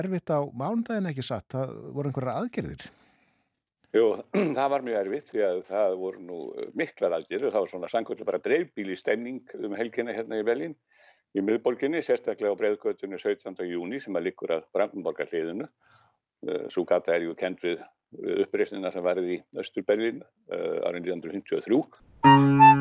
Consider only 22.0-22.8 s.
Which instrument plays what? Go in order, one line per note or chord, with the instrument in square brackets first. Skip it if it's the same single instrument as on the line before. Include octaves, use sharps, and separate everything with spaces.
[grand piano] C#3 [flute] A#5
[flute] A5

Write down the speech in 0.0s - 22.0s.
erfitt á mánudagin ekki satt. Það voru einhverja aðgerðir. Jú, það var mjög erfitt því að það voru nú miklar aðgerðir. Það var svona sangkvöldu bara dreifbíli stemning um helginna hérna í Berlin í miðborginni, sérstaklega á breyðgötunni 17. júni sem að likur að Brandenborgar hliðinu. Svo gata er ju kent við uppreysnina sem varði í Östur-Berlin uh, árið 1953